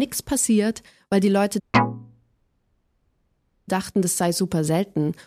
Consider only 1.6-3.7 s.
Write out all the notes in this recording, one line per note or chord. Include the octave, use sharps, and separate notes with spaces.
A#2 G#3 B3 C#4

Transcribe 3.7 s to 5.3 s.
dachten, das sei super selten.